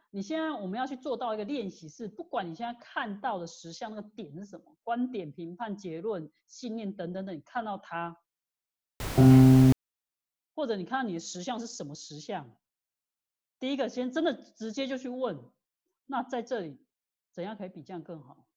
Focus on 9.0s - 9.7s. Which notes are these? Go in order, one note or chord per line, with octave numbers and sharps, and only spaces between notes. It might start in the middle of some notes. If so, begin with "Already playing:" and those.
C3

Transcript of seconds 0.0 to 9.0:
你现在我们要去做到一个练习，是不管你现在看到的实相那个点是什么，观点、评判、结论、信念等等等，你看到它，